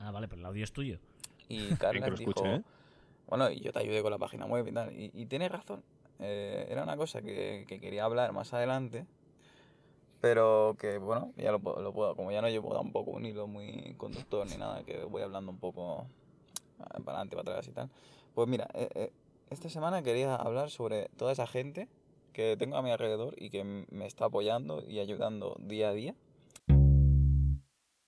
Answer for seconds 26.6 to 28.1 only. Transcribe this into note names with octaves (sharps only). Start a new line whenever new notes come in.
C#2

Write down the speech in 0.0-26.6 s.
Ah, vale, pero el audio es tuyo. Y lo dijo, escuche, ¿eh? bueno, y yo te ayudé con la página web y tal. Y, y tienes razón. Eh, era una cosa que, que quería hablar más adelante. Pero que, bueno, ya lo, puedo- lo puedo, como ya no llevo tampoco un hilo muy conductor ni nada, que voy hablando un poco para adelante, para atrás y tal. Pues mira, eh, eh, esta semana quería hablar sobre toda esa gente que tengo a mi alrededor y que me está apoyando y ayudando día a día,